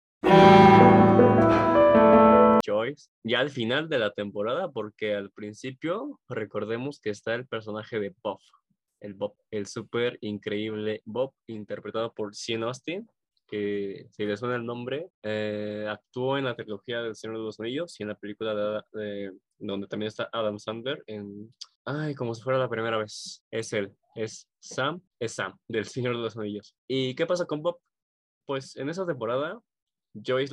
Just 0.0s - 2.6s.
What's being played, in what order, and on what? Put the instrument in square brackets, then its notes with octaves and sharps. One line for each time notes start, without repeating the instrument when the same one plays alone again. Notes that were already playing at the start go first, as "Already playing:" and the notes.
[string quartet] E3 G3 [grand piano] F#4
[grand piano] A2
A2
B3
A2
B3
E4
E4
D5
A3
A3
B4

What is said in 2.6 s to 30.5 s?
Joyce, ya al final de la temporada, porque al principio recordemos que está el personaje de Puff, el Bob, el súper increíble Bob, interpretado por Sean Austin, que si le suena el nombre, eh, actuó en la trilogía del Señor de los Anillos y en la película de, donde también está Adam Sandler en... Ay, como si fuera la primera vez. Es él, es Sam, es Sam, del Señor de los Anillos. ¿Y qué pasa con Bob? Pues en esa temporada, Joyce